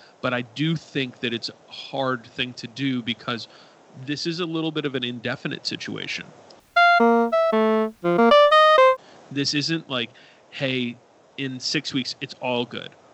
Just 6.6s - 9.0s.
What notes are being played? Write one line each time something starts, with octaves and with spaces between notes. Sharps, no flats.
F5
A#3
E5
A3
F3
A#3
D5
D#5
C5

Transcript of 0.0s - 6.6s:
but I do think that it's a hard thing to do because this is a little bit of an indefinite situation.